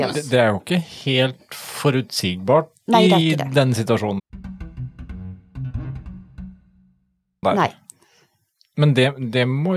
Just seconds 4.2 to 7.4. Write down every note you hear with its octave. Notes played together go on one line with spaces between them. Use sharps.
G3
F#3
E3
B2
E2
F#2
C3
B2
A2
D#3
C3
D#3
F#3
F#3